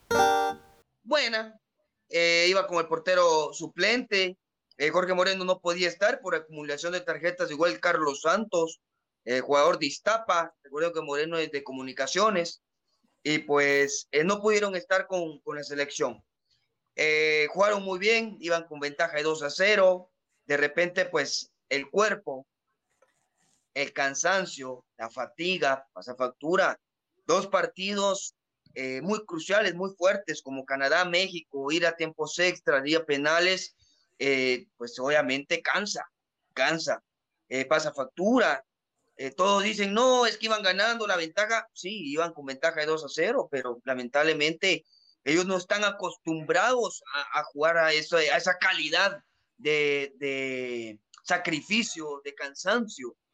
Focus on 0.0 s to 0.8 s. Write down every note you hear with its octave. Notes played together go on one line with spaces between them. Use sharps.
D4 G4 A#4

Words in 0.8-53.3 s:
buena, eh, iba con el portero suplente, eh, Jorge Moreno no podía estar por acumulación de tarjetas, igual Carlos Santos, eh, jugador de Iztapa, recuerdo que Moreno es de comunicaciones, y pues no pudieron estar con, con la selección. jugaron muy bien, iban con ventaja de 2 a 0, de repente pues el cuerpo el cansancio, la fatiga, pasa factura. Dos partidos eh, muy cruciales, muy fuertes, como Canadá, México, ir a tiempos extra, día penales, eh, pues obviamente cansa, cansa, eh, pasa factura. todos dicen, no, es que iban ganando la ventaja. Sí, iban con ventaja de 2 a 0, pero lamentablemente ellos no están acostumbrados a, jugar a, eso, a esa calidad de, de sacrificio, de cansancio